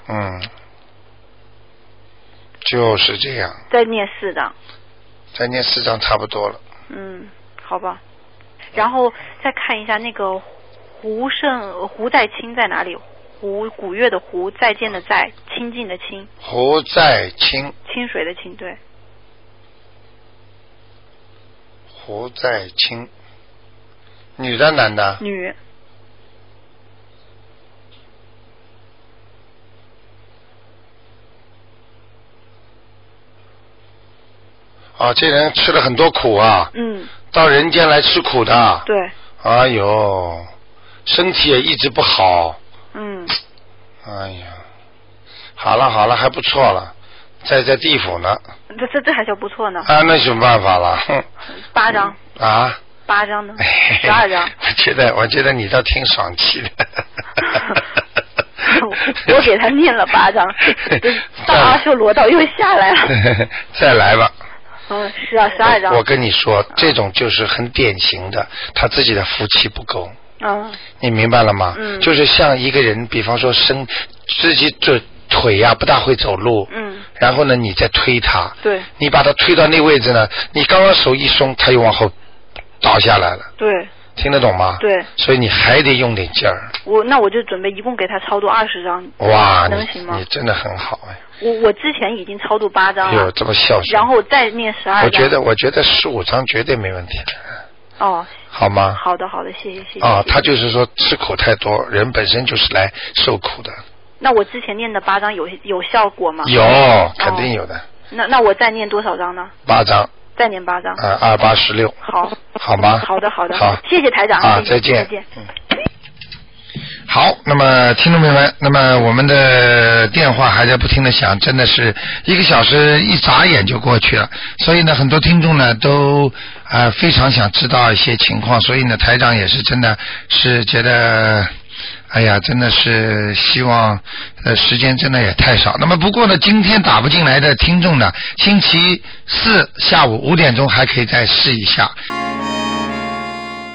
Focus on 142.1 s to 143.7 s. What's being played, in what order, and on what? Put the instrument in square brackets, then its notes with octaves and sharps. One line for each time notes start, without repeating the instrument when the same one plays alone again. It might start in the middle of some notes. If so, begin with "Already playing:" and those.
Already playing: [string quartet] D#2 C#3 A3 C#4 F4 F5
D#4 D#5
F4 F5